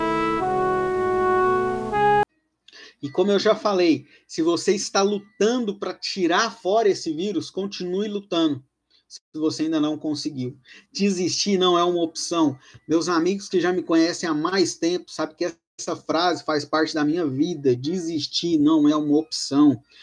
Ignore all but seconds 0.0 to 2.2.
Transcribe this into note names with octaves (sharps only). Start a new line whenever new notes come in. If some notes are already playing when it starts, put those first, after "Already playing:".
Already playing: D#3 A3 E4
C#3 E3 G#3 F#4
A2 G#3
B2 A3
C#3 G#3 G#4